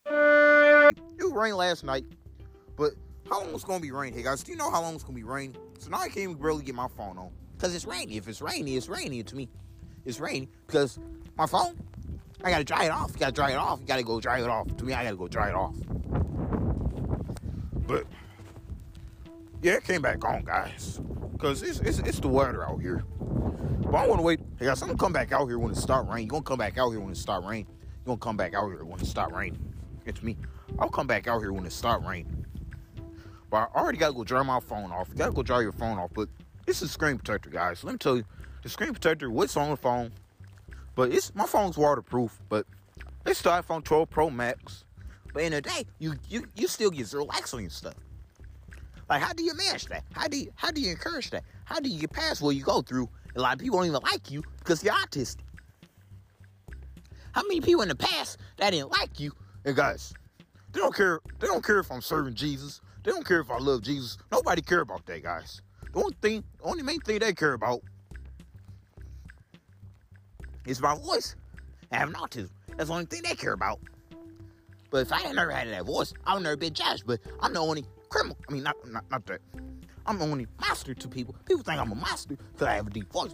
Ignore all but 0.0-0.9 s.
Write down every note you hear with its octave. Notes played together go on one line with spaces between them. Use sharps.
D4